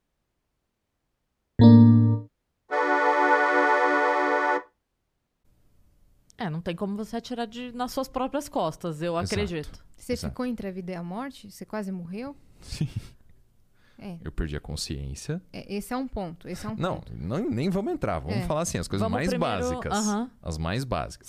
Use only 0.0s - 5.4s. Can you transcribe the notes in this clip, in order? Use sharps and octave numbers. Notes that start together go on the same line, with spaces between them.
A2 A#3 D4
D4 F#4 A4 B4